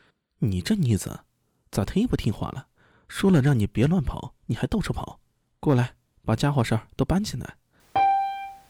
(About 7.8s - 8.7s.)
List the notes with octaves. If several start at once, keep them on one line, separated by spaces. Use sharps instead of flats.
G5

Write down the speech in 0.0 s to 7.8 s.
：“你这妮子。”咋忒不听话了？说了让你别乱跑，你还到处跑。过来，把家伙事儿都搬进来，